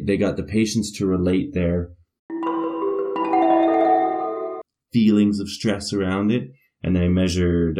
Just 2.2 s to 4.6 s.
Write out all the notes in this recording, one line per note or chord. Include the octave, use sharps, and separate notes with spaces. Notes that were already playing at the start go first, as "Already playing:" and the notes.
E4
B5
B4 C6
B4
G4
B4
E4 B5
A5
E4 F#5
E5
E4 D#5
E5
A4
F#5
E5
A4 F#5
F#4
A4
F#4